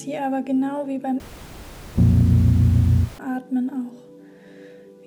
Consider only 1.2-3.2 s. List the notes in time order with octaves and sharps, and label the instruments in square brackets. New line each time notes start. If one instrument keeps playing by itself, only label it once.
[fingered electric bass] B1 F2 A#2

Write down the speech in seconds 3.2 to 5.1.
Atmen auch